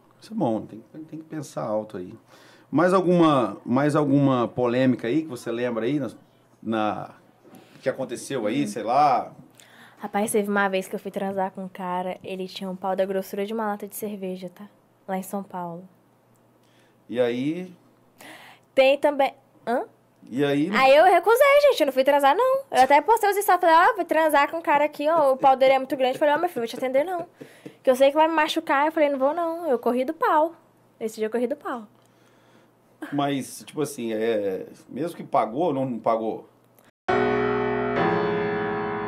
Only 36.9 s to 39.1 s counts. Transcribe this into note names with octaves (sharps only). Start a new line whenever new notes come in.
B1 B2 G#3 F#4
A1 A2 F3 G#3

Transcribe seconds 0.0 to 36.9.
Isso é bom, tem, tem que pensar alto aí. Mais alguma, mais alguma polêmica aí que você lembra aí na, na- que aconteceu Hum. aí, sei lá? Rapaz, teve uma vez que eu fui transar com um cara, ele tinha um pau da grossura de uma lata de cerveja, tá? Lá em São Paulo. E aí, Tem também. Hã? E aí, Aí eu recusei, gente, eu não fui transar, não. Eu até postei os stories, falei, ó, vou transar com um cara aqui, ó, o pau dele é muito grande. Falei, ó, meu filho, vou te atender, não. Que eu sei que vai me machucar. Eu falei, não vou, não. Eu corri do pau. Esse dia eu corri do pau. mas tipo assim, é, mesmo que pagou, não, não pagou?